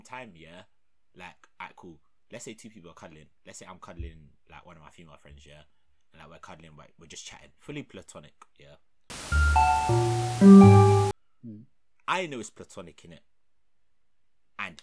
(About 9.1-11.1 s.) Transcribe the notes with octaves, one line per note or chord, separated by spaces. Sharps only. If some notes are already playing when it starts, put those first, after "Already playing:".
D2 F6
F#5 A5
A#2
G3 G4
G#2 G5 G#5